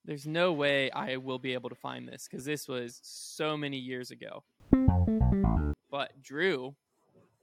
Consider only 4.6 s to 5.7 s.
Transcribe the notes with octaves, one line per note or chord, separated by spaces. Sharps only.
C4
F2
A3
B1
G3
A1
D2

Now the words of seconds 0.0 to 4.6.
There's no way I will be able to find this because this was so many years ago.